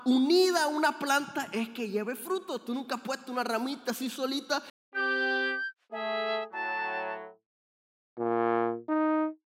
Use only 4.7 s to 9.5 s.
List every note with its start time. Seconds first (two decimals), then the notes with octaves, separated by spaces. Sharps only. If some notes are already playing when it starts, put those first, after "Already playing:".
4.95 C4 G4 G6
5.92 A3 G#4 E5
6.53 A2 F#3 A5
8.18 A#2
8.89 D#4